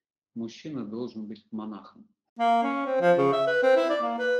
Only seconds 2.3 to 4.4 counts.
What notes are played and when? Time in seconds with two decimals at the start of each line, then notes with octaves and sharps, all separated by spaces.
2.39 A#3
2.63 C#4
2.86 C4
3.00 F3
3.18 C#3
3.32 E5
3.47 B4
3.63 C4
3.76 E4
3.90 D5
4.02 A#3
4.18 B4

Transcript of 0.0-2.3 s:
мужчина должен быть монахом